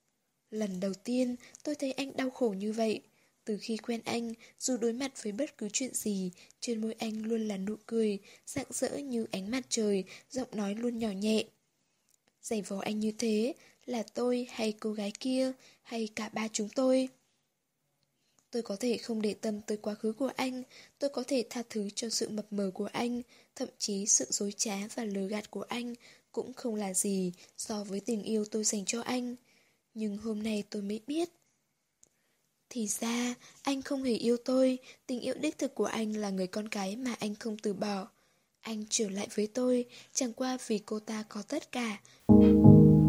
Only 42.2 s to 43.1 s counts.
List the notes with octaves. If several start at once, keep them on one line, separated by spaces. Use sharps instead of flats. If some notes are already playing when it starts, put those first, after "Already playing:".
D#2 D#3 G#3
D#2 D#3 G#3